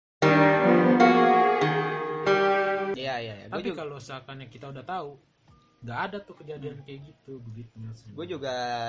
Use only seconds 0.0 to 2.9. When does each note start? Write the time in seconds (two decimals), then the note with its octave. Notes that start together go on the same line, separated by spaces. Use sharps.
0.22 D#3 G3 D4
0.62 F3 B3
1.00 A#3 F#4 G#4
1.61 D#3
2.27 G3 G4